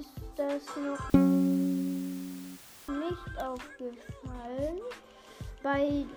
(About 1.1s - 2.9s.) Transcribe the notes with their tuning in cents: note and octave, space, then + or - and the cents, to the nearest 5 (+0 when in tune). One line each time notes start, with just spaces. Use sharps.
F#3 +0 C#4 -20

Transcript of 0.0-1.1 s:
ist das noch